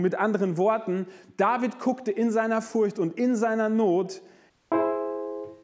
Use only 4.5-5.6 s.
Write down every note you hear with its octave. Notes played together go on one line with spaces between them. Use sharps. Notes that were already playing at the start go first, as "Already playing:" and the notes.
E4 G#4 C5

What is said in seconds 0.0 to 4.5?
Mit anderen Worten, David guckte in seiner Furcht und in seiner Not